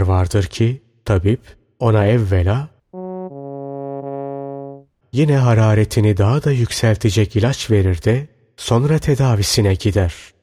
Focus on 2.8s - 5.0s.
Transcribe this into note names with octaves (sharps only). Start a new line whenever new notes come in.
F#3
C#3
C#3